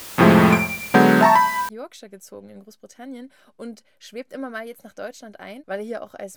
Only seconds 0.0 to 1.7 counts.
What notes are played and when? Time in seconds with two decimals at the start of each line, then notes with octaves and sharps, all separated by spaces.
0.18 F2 A2 C3 F3 G#3 A3
0.53 D7
0.94 D3 F#3 G#3 B3 F#5 G6
1.21 E5 A5 A#5 C#6
1.36 B5